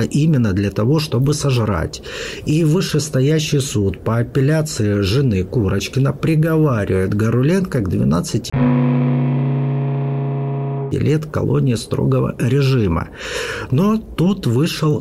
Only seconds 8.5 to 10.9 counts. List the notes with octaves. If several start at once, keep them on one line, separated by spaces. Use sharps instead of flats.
C#3 B3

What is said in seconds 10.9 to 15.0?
лет колонии строгого режима. Но тут вышел